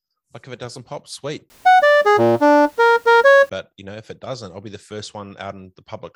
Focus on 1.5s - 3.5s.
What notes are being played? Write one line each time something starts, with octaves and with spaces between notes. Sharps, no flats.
F#5
D5
G#4
A#2
D4
A#4
A#4
C#5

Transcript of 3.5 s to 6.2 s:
But you know, if it doesn't, I'll be the first one out in the public